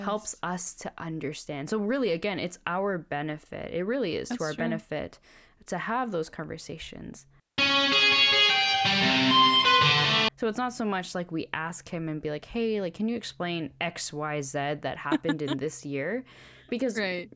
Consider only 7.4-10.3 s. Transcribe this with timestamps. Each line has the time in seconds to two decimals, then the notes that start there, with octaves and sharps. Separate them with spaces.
7.59 C#4
7.92 G#4
8.12 C#5
8.33 G#4
8.50 G5
8.86 G3
9.03 C3
9.31 C6
9.65 B4
9.82 D3
10.04 A3